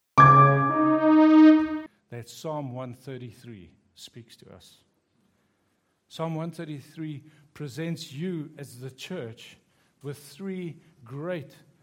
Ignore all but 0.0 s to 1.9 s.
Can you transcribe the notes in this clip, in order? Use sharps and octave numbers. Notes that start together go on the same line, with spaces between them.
C#3 D6 G#6
D#4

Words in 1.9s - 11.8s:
that Psalm 133 speaks to us. Psalm 133 presents you as the church with three great